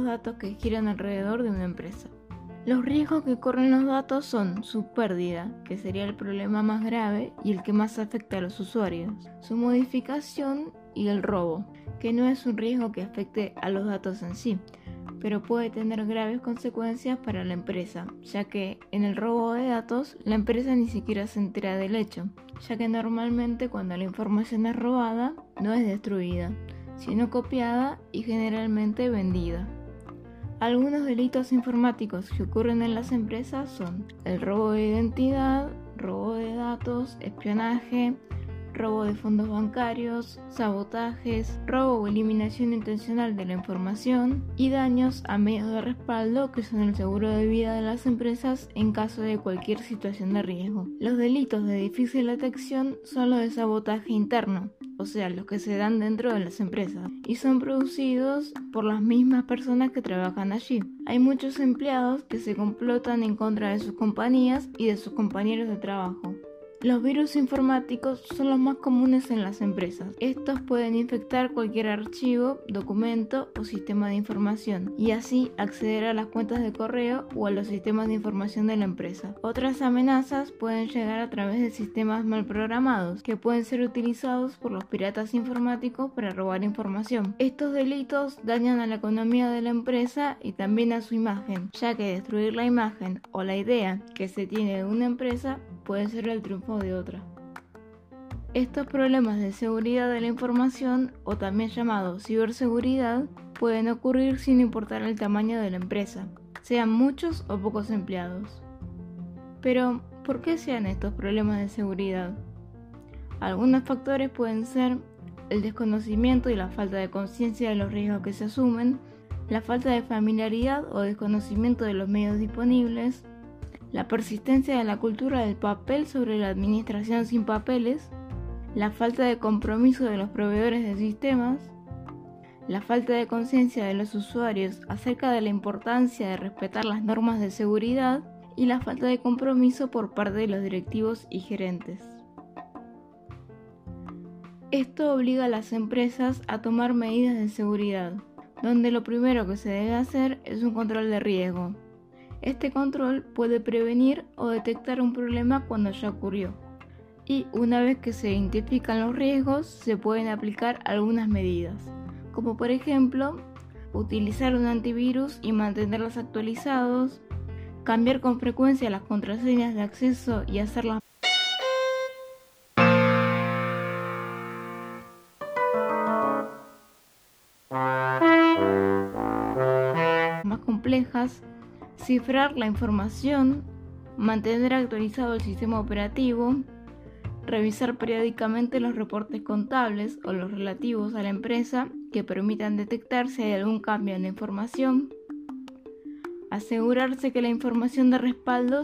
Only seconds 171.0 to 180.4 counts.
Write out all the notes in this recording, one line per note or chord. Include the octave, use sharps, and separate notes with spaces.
F#5
C5
A#2 F3 C5 E7
D5
B4
A3
D#4
A3
C#3
C3
E4
G2
A1
C3
E3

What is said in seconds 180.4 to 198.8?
más complejas, cifrar la información, mantener actualizado el sistema operativo, revisar periódicamente los reportes contables o los relativos a la empresa que permitan detectar si hay algún cambio en la información, asegurarse que la información de respaldo